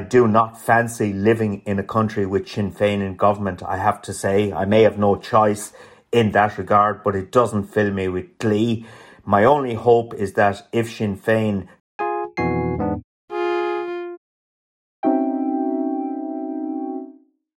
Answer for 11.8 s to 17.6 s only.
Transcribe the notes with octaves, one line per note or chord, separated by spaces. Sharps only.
F4 G#4 G#5
F2 B2 E3 F#4 G#5 C7
E2 G#2 B3 D4
F4 G#4
C4 C#4 D#4 F#4 E5 G5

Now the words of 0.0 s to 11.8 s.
do not fancy living in a country with Sinn Féin in government. I have to say, I may have no choice in that regard, but it doesn't fill me with glee. My only hope is that if Sinn Féin